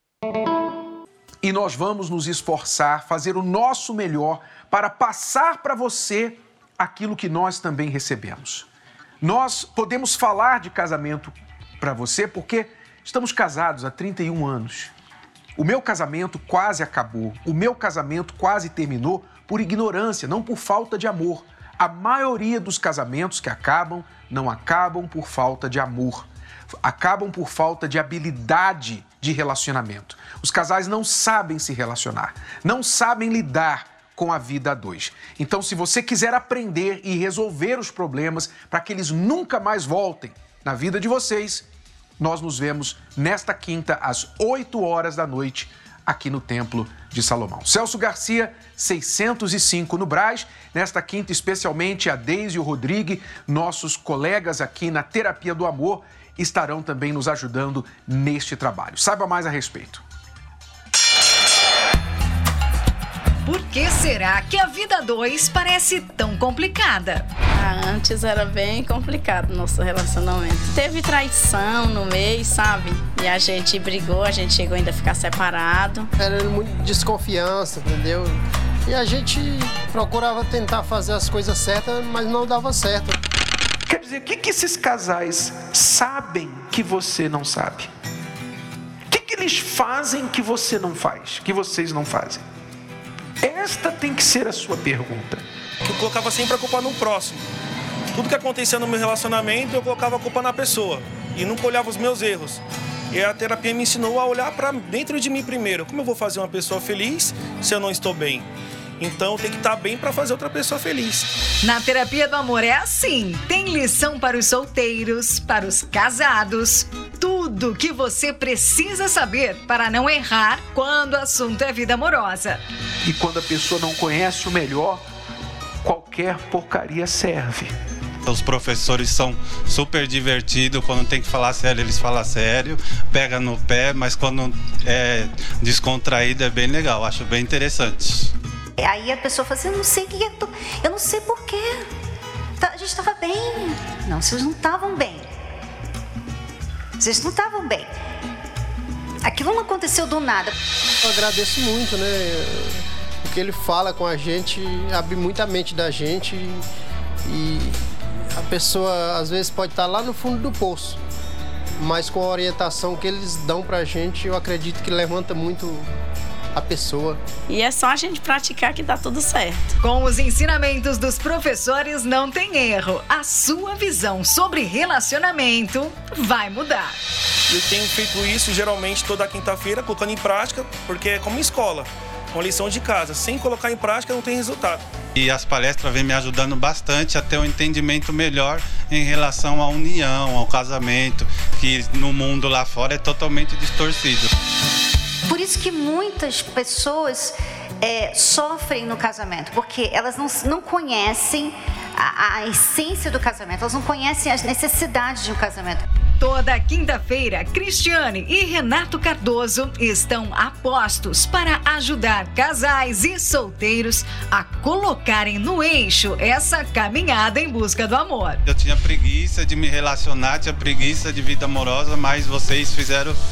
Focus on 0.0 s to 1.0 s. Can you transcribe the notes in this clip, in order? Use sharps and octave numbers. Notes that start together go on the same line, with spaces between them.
A3
A3
E4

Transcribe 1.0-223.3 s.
e nós vamos nos esforçar, fazer o nosso melhor para passar para você aquilo que nós também recebemos. Nós podemos falar de casamento para você porque estamos casados há 31 anos. O meu casamento quase acabou, o meu casamento quase terminou por ignorância, não por falta de amor. A maioria dos casamentos que acabam não acabam por falta de amor. acabam por falta de habilidade de relacionamento. Os casais não sabem se relacionar, não sabem lidar com a vida a dois. Então, se você quiser aprender e resolver os problemas para que eles nunca mais voltem na vida de vocês, nós nos vemos nesta quinta às 8 horas da noite aqui no Templo de Salomão. Celso Garcia, 605 no Braz. Nesta quinta, especialmente a Deise e o Rodrigo, nossos colegas aqui na Terapia do Amor, estarão também nos ajudando neste trabalho. Saiba mais a respeito. Por que será que a vida dois parece tão complicada? Ah, antes era bem complicado o nosso relacionamento. Teve traição no meio, sabe? E a gente brigou, a gente chegou ainda a ficar separado. Era muito desconfiança, entendeu? E a gente procurava tentar fazer as coisas certas, mas não dava certo. Quer dizer, o que, que esses casais sabem que você não sabe? O que, que eles fazem que você não faz, que vocês não fazem? Esta tem que ser a sua pergunta. Eu colocava sempre a culpa no próximo. Tudo que acontecia no meu relacionamento, eu colocava a culpa na pessoa e nunca olhava os meus erros. E a terapia me ensinou a olhar para dentro de mim primeiro. Como eu vou fazer uma pessoa feliz se eu não estou bem? Então tem que estar bem para fazer outra pessoa feliz. Na terapia do amor é assim: tem lição para os solteiros, para os casados, tudo que você precisa saber para não errar quando o assunto é vida amorosa. E quando a pessoa não conhece o melhor, qualquer porcaria serve. Os professores são super divertidos, quando tem que falar sério, eles falam sério, pega no pé, mas quando é descontraído é bem legal, acho bem interessante. Aí a pessoa fala assim, eu não sei o que é, eu não sei porquê. Tá, a gente estava bem. Não, vocês não estavam bem. Vocês não estavam bem. Aquilo não aconteceu do nada. Eu agradeço muito, né? O que ele fala com a gente abre muita mente da gente e a pessoa às vezes pode estar lá no fundo do poço, mas com a orientação que eles dão pra gente, eu acredito que levanta muito a pessoa. E é só a gente praticar que dá tudo certo. Com os ensinamentos dos professores, não tem erro. A sua visão sobre relacionamento vai mudar. Eu tenho feito isso geralmente toda quinta-feira, colocando em prática, porque é como escola uma lição de casa. Sem colocar em prática, não tem resultado. E as palestras vêm me ajudando bastante a ter um entendimento melhor em relação à união, ao casamento, que no mundo lá fora é totalmente distorcido. Por isso que muitas pessoas é, sofrem no casamento, porque elas não, não conhecem a, a essência do casamento, elas não conhecem as necessidades de um casamento. Toda quinta-feira, Cristiane e Renato Cardoso estão a postos para ajudar casais e solteiros a colocarem no eixo essa caminhada em busca do amor. Eu tinha preguiça de me relacionar, tinha preguiça de vida amorosa, mas vocês fizeram